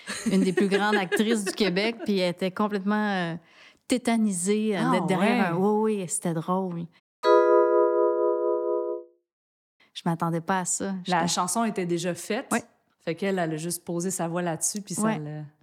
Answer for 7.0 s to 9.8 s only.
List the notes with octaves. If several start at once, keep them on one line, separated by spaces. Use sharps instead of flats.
F4 G#4 B4 D#5 B5 D#6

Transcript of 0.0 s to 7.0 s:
une des plus grandes actrices du Québec, puis elle était complètement euh, tétanisée ah, d'être derrière ouais. un oui oui, c'était drôle.